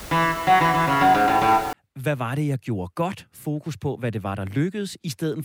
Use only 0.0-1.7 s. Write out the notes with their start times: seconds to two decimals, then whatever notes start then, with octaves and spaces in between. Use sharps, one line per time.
0.11 E3
0.47 F#3
0.61 E3
0.74 E3
0.87 C#3
1.01 F#2
1.15 G#2
1.28 A2
1.42 A2